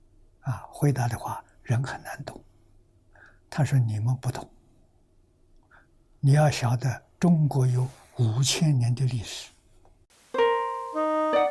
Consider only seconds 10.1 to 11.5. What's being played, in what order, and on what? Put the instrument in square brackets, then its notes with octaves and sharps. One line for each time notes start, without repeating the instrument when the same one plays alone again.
[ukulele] A#4 C5
[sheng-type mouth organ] D#4
[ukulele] D5 F#5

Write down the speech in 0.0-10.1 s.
啊，回答的话人很难懂。他说：“你们不懂，你要晓得，中国有五千年的历史。